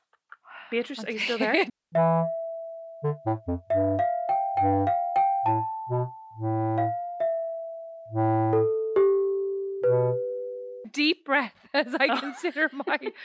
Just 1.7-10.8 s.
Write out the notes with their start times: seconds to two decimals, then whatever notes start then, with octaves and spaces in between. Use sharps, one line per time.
1.95 E3 E5
3.04 D3
3.26 A2
3.48 F2
3.69 G2 E5
3.99 F5
4.29 G5
4.57 G2 G5
4.87 F5
5.16 G5
5.45 A2 A5
5.89 B2
6.34 A2
6.78 F5
7.20 E5
8.08 A2
8.53 A4
8.96 G4
9.84 B2 B4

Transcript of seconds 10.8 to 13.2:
Deep breath as I oh. consider my